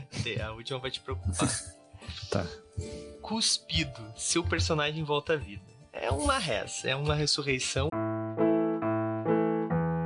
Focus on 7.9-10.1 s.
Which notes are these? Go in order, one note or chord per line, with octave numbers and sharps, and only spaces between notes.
A2
E3 A3 E4
A2
E3 A3 E4
E2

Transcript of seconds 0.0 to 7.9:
A última vai te preocupar. tá. Cuspido, seu personagem volta à vida é uma res, é uma ressurreição,